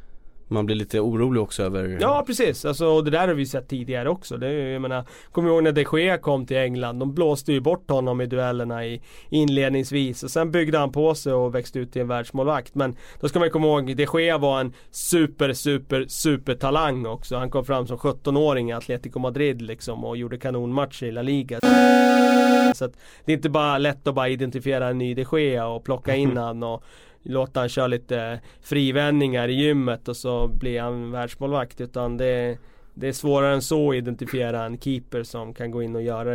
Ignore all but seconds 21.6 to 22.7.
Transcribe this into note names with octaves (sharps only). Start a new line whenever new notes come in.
B3 C#4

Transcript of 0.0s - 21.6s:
man blir lite orolig också över? Ja precis, alltså, och det där har vi sett tidigare också. Det, är jag menar, kommer ihåg när de Gea kom till England. De blåste ju bort honom i duellerna i inledningsvis. Och sen byggde han på sig och växte ut till en världsmålvakt. Men då ska man komma ihåg, de Gea var en super, super, super talang också. Han kom fram som 17-åring i Atletico Madrid liksom och gjorde kanonmatcher i La Liga.